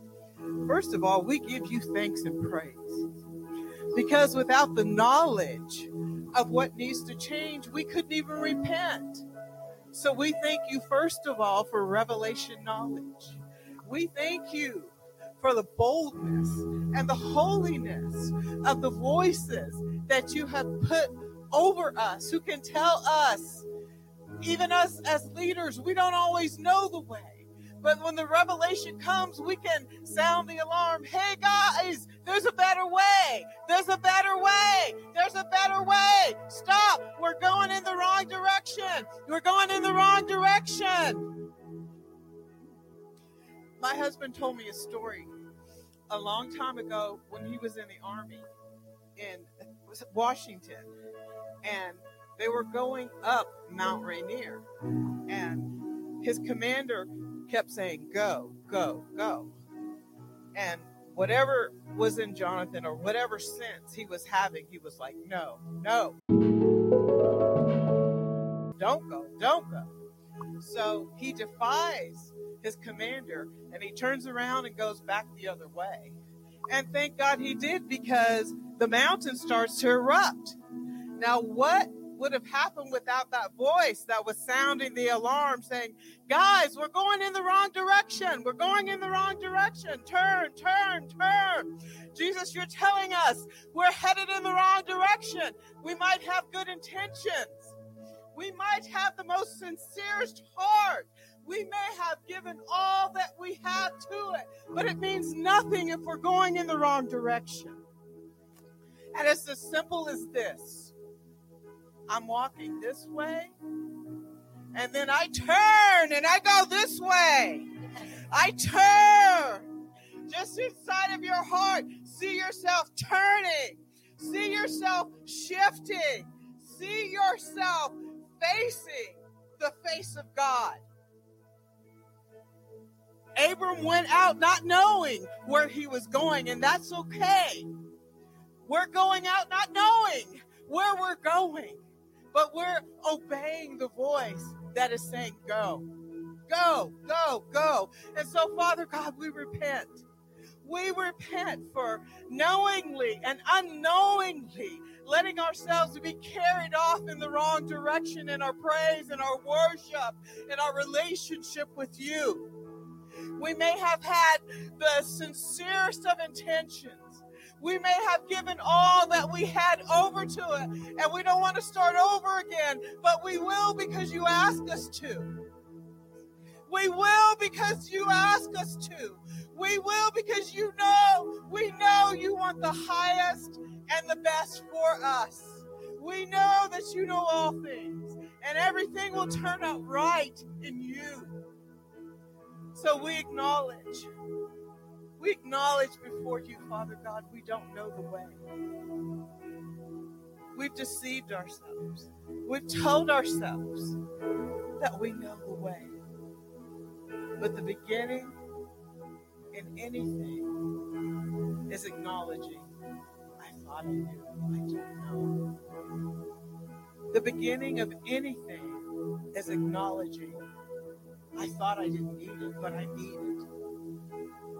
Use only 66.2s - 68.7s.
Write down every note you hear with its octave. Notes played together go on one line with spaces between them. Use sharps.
A2 F#3 A3 E4 G#4
F#4 A4
G#4 B4
A4 C#5
D#5
C#5 E5
D#5
C#5 E5
D#3 A3 C#5 E5
A4 C#5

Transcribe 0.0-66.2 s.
first of all, we give you thanks and praise. Because without the knowledge of what needs to change, we couldn't even repent. So we thank you, first of all, for revelation knowledge. We thank you for the boldness and the holiness of the voices that you have put over us who can tell us, even us as leaders, we don't always know the way. But when the revelation comes, we can sound the alarm. Hey guys, there's a better way. There's a better way. There's a better way. Stop. We're going in the wrong direction. We're going in the wrong direction. My husband told me a story a long time ago when he was in the army in Washington. And they were going up Mount Rainier. And his commander kept saying, Go, go, go. And whatever was in Jonathan or whatever sense he was having, he was like, No, no,